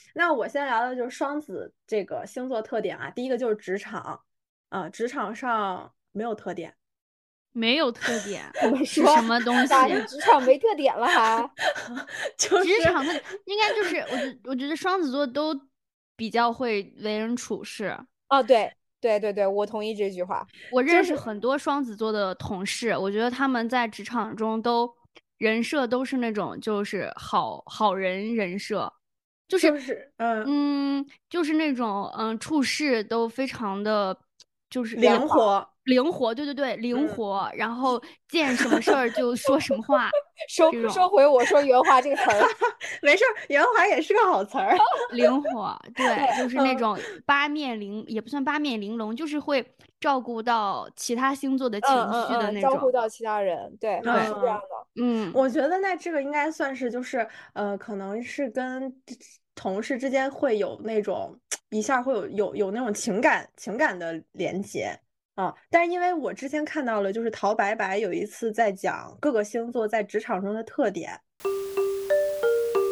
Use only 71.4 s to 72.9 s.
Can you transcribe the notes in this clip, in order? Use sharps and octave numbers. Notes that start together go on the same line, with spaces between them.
G4
G4
D5
A#4
G4